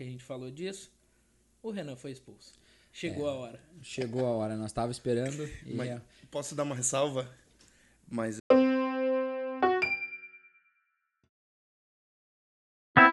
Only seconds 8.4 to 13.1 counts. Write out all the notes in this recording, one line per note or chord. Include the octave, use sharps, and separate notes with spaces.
C4
F#4
D7
B3 C4 E4 E5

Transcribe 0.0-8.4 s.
a gente falou disso. O Renan foi expulso. Chegou é, a hora. Chegou a hora, nós estávamos esperando. Mas, é... Posso dar uma ressalva? mas